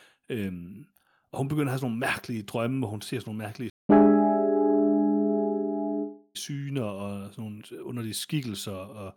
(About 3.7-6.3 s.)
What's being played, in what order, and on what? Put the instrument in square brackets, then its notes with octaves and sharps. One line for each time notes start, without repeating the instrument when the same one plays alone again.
[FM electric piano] G#3 D4 G4 G#4 E5 G#5